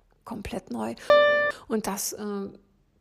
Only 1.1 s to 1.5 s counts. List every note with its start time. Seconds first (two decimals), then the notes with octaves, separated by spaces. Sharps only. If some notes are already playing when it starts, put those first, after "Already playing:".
Already playing: D5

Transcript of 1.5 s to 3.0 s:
Und das äh,